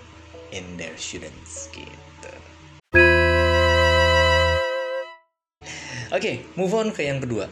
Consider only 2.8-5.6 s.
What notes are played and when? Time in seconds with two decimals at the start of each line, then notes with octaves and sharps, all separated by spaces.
2.94 E2 B3 F4 C5 E5 B5 G#6 D#7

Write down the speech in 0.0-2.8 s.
in their students gitu.